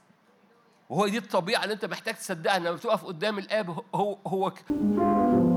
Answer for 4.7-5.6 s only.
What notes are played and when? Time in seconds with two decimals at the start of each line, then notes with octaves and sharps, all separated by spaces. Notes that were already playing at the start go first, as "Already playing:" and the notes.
Already playing: D4
4.81 G#3
4.97 F4
5.15 B3
5.32 F3